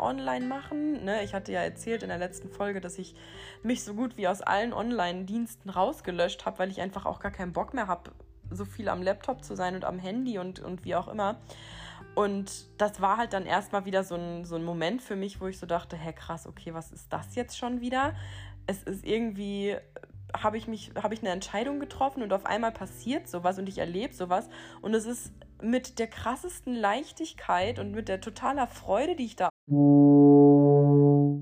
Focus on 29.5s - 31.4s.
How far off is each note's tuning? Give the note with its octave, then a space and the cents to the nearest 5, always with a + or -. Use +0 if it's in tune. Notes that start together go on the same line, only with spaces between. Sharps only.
D3 -45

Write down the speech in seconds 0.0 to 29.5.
online machen. Ne? Ich hatte ja erzählt in der letzten Folge, dass ich mich so gut wie aus allen Online-Diensten rausgelöscht habe, weil ich einfach auch gar keinen Bock mehr habe, so viel am Laptop zu sein und am Handy und, und wie auch immer. Und das war halt dann erstmal wieder so ein, so ein Moment für mich, wo ich so dachte, hä krass, okay, was ist das jetzt schon wieder? Es ist irgendwie, habe ich mich, habe ich eine Entscheidung getroffen und auf einmal passiert sowas und ich erlebe sowas. Und es ist mit der krassesten Leichtigkeit und mit der totaler Freude, die ich da